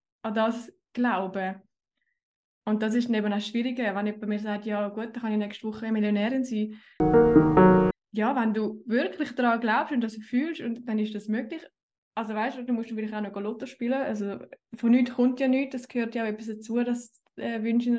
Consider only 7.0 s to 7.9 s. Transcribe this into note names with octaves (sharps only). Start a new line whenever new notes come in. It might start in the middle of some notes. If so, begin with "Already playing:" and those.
Already playing: D#3 F#3 F#5
A#3
D#3
F#3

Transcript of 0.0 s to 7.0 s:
an das glauben. Und das ist eben auch schwieriger, wenn jemand mir sagt, ja gut, dann kann ich nächste Woche Millionärin sein.